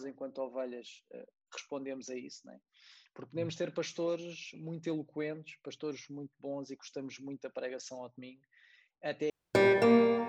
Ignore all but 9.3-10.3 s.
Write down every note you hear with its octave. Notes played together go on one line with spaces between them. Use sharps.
G3
A#3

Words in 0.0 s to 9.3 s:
enquanto ovelhas, uh, respondemos a isso, não é? Porque podemos ter pastores muito eloquentes, pastores muito bons e gostamos muito da pregação ao domingo, até